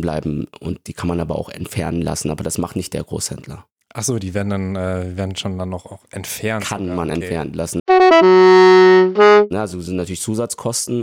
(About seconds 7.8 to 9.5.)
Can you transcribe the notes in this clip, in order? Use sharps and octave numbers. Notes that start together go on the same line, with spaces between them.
F#4
F#4
E4
F#3
G#3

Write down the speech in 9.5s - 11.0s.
Ne? Also sind natürlich Zusatzkosten,